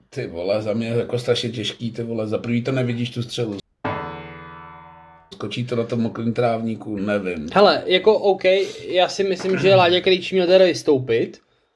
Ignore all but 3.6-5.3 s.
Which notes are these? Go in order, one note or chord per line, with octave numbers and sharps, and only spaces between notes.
E2 D3